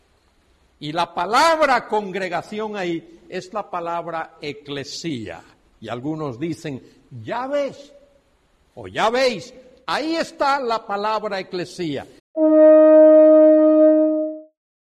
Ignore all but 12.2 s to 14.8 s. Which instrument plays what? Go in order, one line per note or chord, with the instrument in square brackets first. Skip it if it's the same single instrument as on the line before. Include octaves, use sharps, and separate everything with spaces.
[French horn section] D#4 D#5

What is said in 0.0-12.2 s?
Y la palabra congregación ahí es la palabra eclesía. Y algunos dicen, ya ves, o ya veis, ahí está la palabra eclesía.